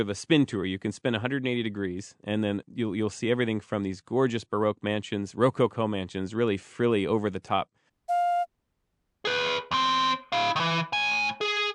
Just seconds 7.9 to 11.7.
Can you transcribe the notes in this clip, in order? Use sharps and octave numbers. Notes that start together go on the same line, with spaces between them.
F5
G#4 B4
E2 C4
E4 F5
D#3 E3
A2 G#5
G#4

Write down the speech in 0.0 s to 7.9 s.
of a spin tour. You can spin 180 degrees, and then you'll you'll see everything from these gorgeous Baroque mansions, Rococo mansions, really frilly, over the top,